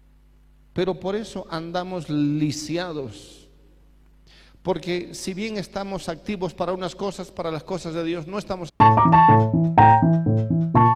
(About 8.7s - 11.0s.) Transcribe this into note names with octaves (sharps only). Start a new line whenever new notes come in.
A2 A5 C#6
A#5 D6
E3
A5 C#6
A2
E3
A2 G5 A#5
E3
A2
E3
A#2 A5 C#6